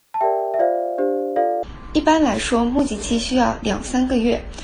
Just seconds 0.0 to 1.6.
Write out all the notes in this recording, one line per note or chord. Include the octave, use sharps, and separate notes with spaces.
A5
G4 A#4 D5 E5 G5
E5
F4 C5 D5 F5
D4 G4 C5
F4 A4 D5 F5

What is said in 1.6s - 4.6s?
一般来说，募集期需要两三个月，